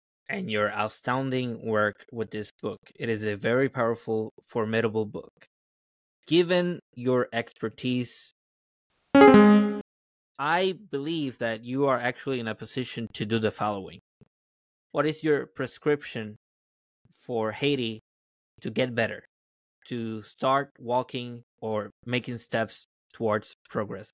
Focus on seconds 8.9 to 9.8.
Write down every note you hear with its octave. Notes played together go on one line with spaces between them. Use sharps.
C#4
G#4
C4
G#3